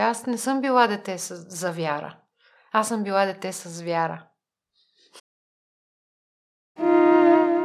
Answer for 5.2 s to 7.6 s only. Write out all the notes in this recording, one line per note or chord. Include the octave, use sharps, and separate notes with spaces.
D#4 F4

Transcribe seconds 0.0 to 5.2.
Аз не съм била дете с, за вяра. Аз съм била дете с вяра.